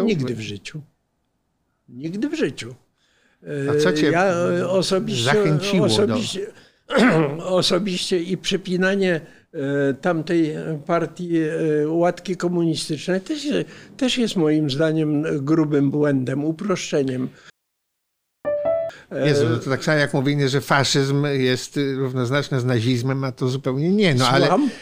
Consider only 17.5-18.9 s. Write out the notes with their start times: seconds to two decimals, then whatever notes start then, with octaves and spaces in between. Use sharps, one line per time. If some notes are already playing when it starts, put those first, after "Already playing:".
18.45 D5
18.65 E5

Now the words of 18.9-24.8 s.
E, Jezu, no to tak samo jak mówienie, że faszyzm jest równoznaczny z nazizmem, a to zupełnie nie. No, ale,